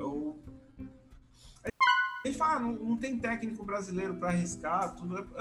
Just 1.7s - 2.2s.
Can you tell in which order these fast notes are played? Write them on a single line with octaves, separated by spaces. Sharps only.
C6 B5 F#6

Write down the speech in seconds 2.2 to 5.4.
gente fala, não, não tem técnico brasileiro para arriscar, tudo. É,